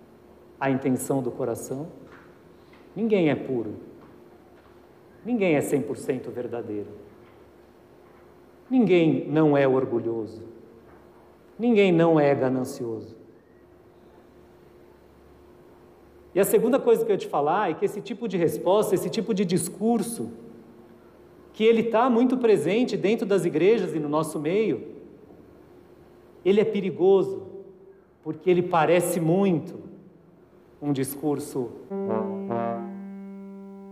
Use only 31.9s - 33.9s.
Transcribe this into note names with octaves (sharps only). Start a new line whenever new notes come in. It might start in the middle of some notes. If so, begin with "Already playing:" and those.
Already playing: G3
A2
A#2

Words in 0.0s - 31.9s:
a intenção do coração, ninguém é puro. Ninguém é 100% verdadeiro. Ninguém não é orgulhoso. Ninguém não é ganancioso. E a segunda coisa que eu te falar é que esse tipo de resposta, esse tipo de discurso, que ele está muito presente dentro das igrejas e no nosso meio, ele é perigoso, porque ele parece muito um discurso